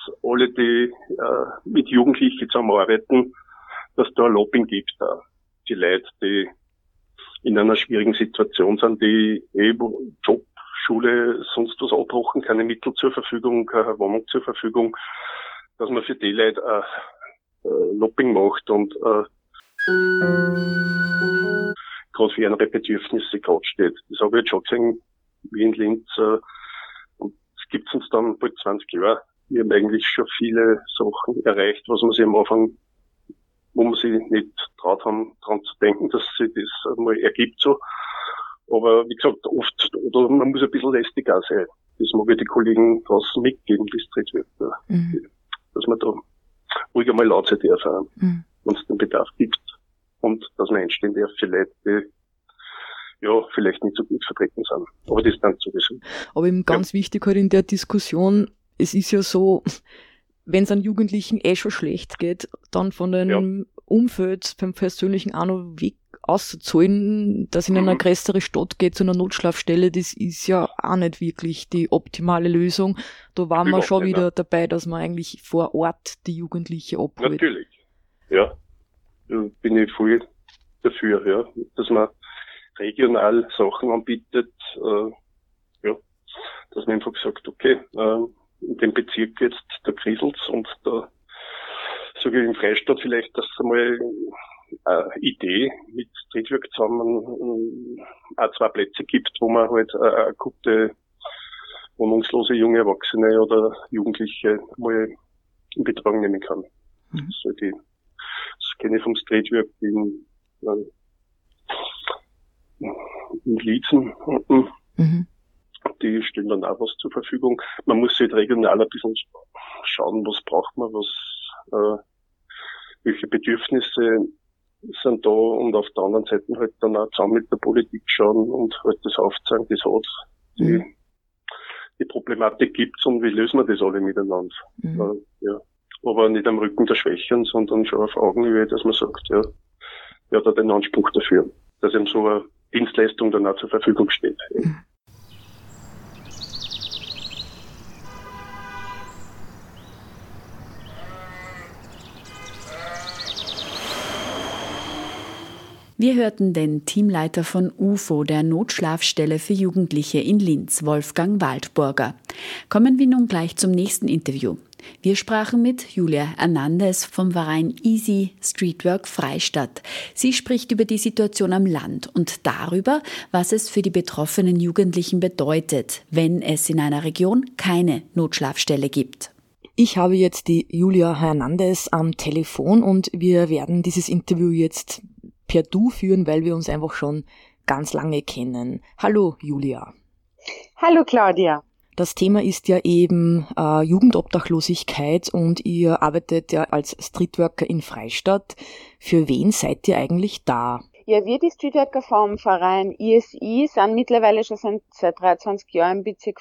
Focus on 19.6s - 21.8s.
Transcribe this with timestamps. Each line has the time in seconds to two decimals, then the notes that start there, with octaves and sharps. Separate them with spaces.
19.79 G#6
19.88 F#3 F#6
20.21 F3
20.54 F#6
21.21 F#3
21.43 G#3